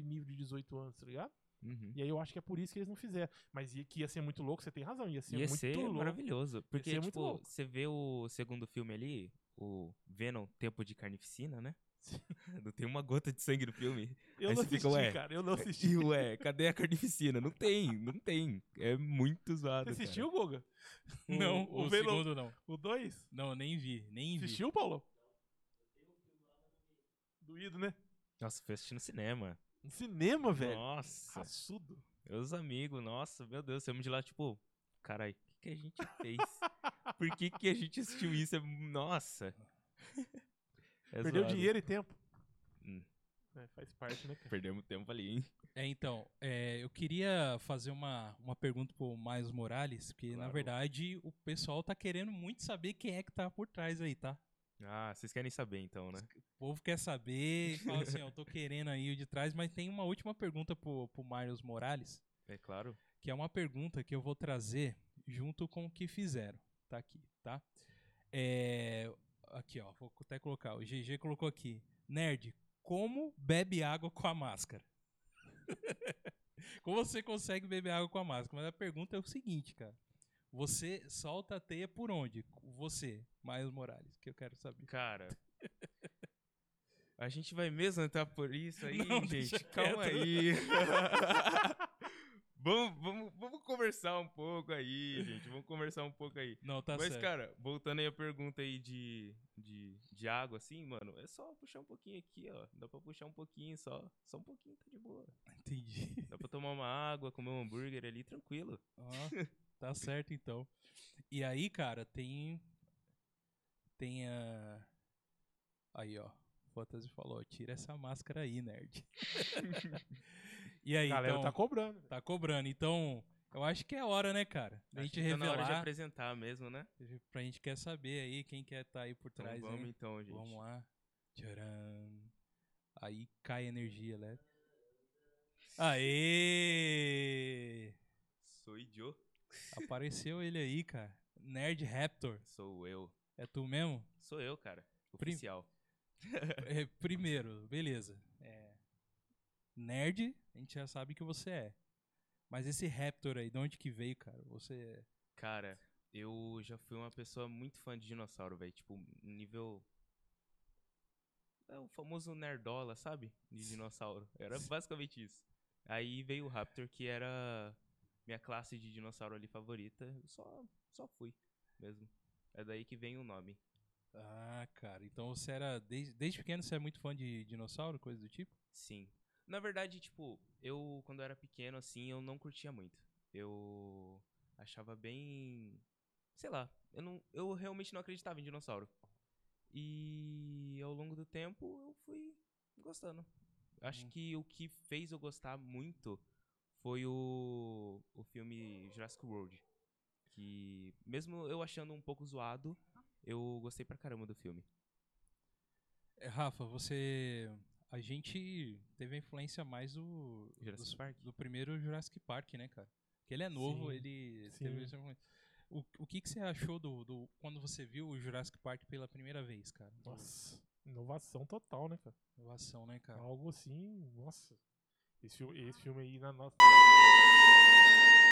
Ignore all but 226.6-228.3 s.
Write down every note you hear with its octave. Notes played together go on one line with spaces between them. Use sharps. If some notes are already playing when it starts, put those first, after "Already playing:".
Already playing: B5
A#5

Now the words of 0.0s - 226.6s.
nível de 18 anos, tá ligado? Uhum. E aí eu acho que é por isso que eles não fizeram. Mas ia, que ia ser muito louco, você tem razão, ia ser Ia muito ser louco. maravilhoso. Porque, ser muito tipo, louco. você vê o segundo filme ali, o Venom, Tempo de Carnificina, né? Não tem uma gota de sangue no filme. Eu Aí não você fica, assisti, ué, cara, eu não assisti. E ué, cadê a carnificina? Não tem, não tem. É muito zoado. Você cara. assistiu, Goga? O- não, o o, Venom- segundo não. O 2? Não, nem vi, nem vi. Assistiu, Paulo? Doído, né? Nossa, fui assistir no cinema. No cinema, velho. Nossa, Raçudo. meus amigos, nossa, meu Deus, saímos de lá, tipo, carai, o que, que a gente fez? Por que, que a gente assistiu isso? É- Nossa. É Perdeu dinheiro e tempo. Hum. É, faz parte, né, cara? Perdemos tempo ali, hein? É, então, é, eu queria fazer uma, uma pergunta pro Miles Morales, porque na Claro. verdade o pessoal tá querendo muito saber quem é que tá por trás aí, tá? Ah, vocês querem saber então, né? O povo quer saber, fala assim, eu tô querendo aí o de trás, mas tem uma última pergunta pro, pro Miles Morales, É claro. que é uma pergunta que eu vou trazer junto com o que fizeram. Tá aqui, tá? É, aqui, ó, vou até colocar. O GG colocou aqui. Nerd, como bebe água com a máscara? como você consegue beber água com a máscara? Mas a pergunta é o seguinte, cara. Você solta a teia por onde? Você, Miles Morales, que eu quero saber. Cara. A gente vai mesmo entrar por isso aí, Não, gente? Calma quieto. aí. vamos, vamos, vamos conversar um pouco aí, gente. Vamos conversar um pouco aí. Não, tá Mas, certo. cara, voltando aí a pergunta aí de, de, de água, assim, mano, é só puxar um pouquinho aqui, ó. Dá pra puxar um pouquinho só. Só um pouquinho, tá de boa. Entendi. Dá pra tomar uma água, comer um hambúrguer ali, tranquilo. Ó, tá certo então. E aí, cara, tem. Tem a. Aí, ó. Fantasy falou: tira essa máscara aí, nerd. e aí, A galera então. tá cobrando. Tá cobrando. Então, eu acho que é hora, né, cara? Da Acho gente que tá na hora de revelar. apresentar mesmo, né? Pra gente quer saber aí quem quer tá aí por Então trás. vamos hein? então, gente. Vamos lá. Tcharam. Aí cai a energia, né? Aê! Sou idiota. Apareceu ele aí, cara. Nerd Raptor. Sou eu. É tu mesmo? Sou eu, cara. Prim- Oficial. É, primeiro, beleza. É, nerd, a gente já sabe que você é. Mas esse Raptor aí, de onde que veio, cara? Você. Cara, eu já fui uma pessoa muito fã de dinossauro, velho. Tipo, nível. É o famoso nerdola, sabe? De dinossauro. Era basicamente isso. Aí veio o Raptor, que era minha classe de dinossauro ali favorita. Eu Só, só fui mesmo. É daí que vem o nome. Ah, cara. Então você era. Desde, desde pequeno você é muito fã de dinossauro, coisa do tipo? Sim. Na verdade, tipo, eu, quando eu era pequeno, assim, eu não curtia muito. Eu achava bem. Sei lá, eu, não, eu realmente não acreditava em dinossauro. E ao longo do tempo eu fui gostando. Acho Uhum. que o que fez eu gostar muito foi o, o filme Jurassic World. Que, mesmo eu achando um pouco zoado, eu gostei pra caramba do filme. É, Rafa, você. A gente teve a influência mais do. Jurassic dos- Park? Do primeiro Jurassic Park, né, cara? Que ele é novo, Sim, ele sim. teve essa influência. O, o que, que você achou do, do. Quando você viu o Jurassic Park pela primeira vez, cara? Nossa, inovação total, né, cara? Inovação, né, cara? Algo assim, nossa. Esse filme, esse filme aí na nossa,